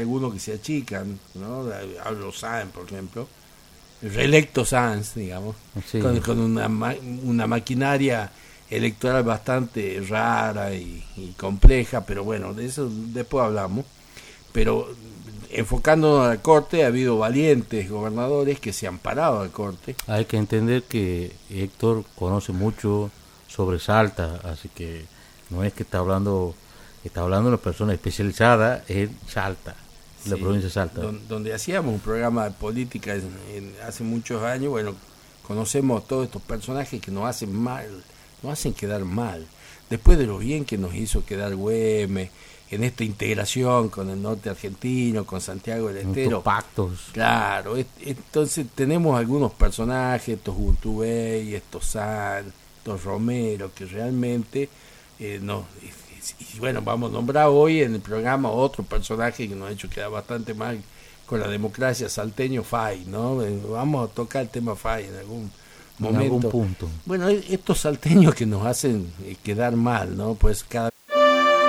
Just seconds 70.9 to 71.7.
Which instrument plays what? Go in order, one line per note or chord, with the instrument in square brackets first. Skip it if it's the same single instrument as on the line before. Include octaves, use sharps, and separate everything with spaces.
[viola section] F3 C4 D5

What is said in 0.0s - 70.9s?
algunos que se achican, ¿no? Hablo Sáenz, por ejemplo, el reelecto Sáenz, digamos, Sí. con, con una, ma- una maquinaria electoral bastante rara y, y compleja, pero bueno, de eso después hablamos. Pero enfocándonos a la Corte, ha habido valientes gobernadores que se han parado a la Corte. Hay que entender que Héctor conoce mucho sobre Salta, así que no es que está hablando, está hablando de una persona especializada en Salta, la provincia de Salta. don- donde hacíamos un programa de política en- en- hace muchos años, bueno, conocemos a todos estos personajes que nos hacen mal, nos hacen quedar mal. Después de lo bien que nos hizo quedar Güemes, en esta integración con el norte argentino, con Santiago del Estero. pactos. Claro, es- entonces tenemos algunos personajes, estos Urtubey, estos San, estos Romero, que realmente eh, no. Y, bueno, vamos a nombrar hoy en el programa otro personaje que nos ha hecho quedar bastante mal con la democracia salteño Fay, ¿no? Vamos a tocar el tema Fay en algún momento. punto. Bueno, e-, estos salteños que nos hacen eh, quedar mal, ¿no? Pues cada